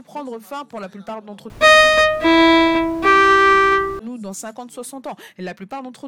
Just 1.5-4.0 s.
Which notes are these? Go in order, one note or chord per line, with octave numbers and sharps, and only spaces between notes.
D#5
E4
G4